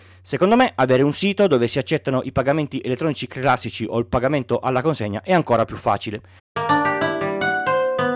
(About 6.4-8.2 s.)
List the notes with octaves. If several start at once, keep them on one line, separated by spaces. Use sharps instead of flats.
A#3
D4
G4
E4
G3
F#5
C5
B3